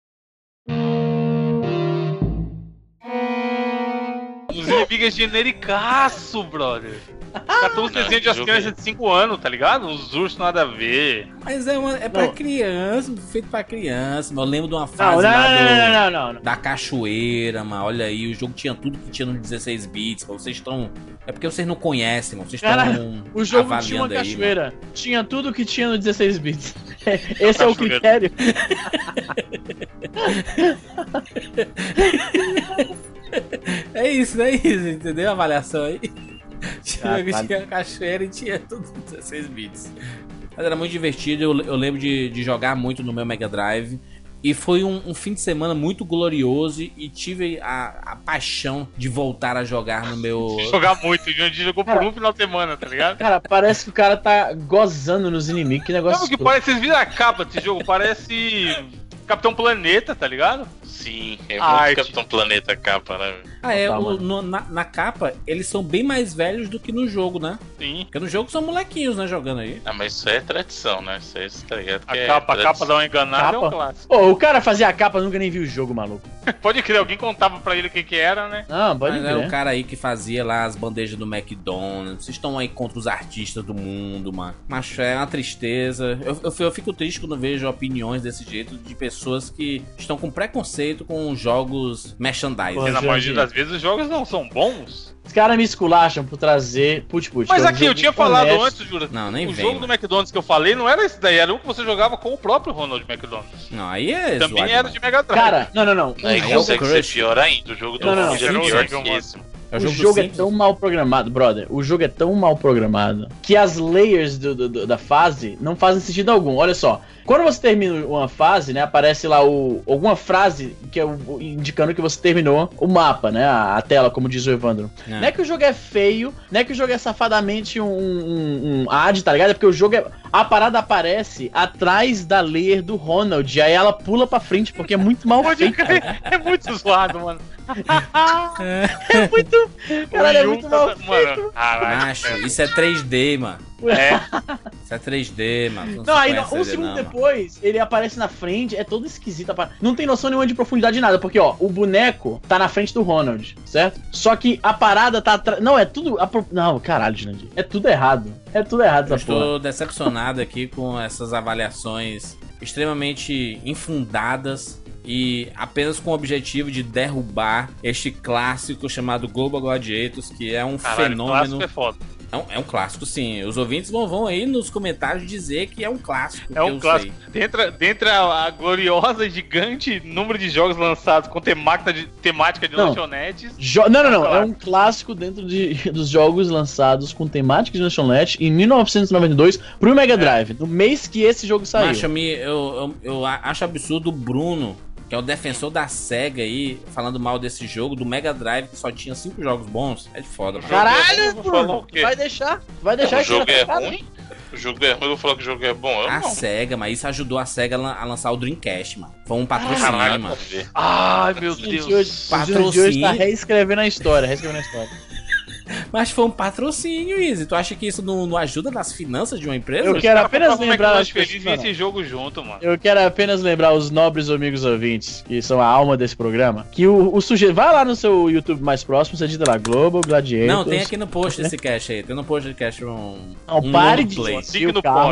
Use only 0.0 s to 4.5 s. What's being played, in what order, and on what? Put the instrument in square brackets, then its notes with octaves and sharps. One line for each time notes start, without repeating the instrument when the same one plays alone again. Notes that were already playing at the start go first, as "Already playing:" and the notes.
[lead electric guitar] D#2 [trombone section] A#3
[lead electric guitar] D#3 [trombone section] G3 F4
[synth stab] A1
[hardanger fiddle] A#3 B3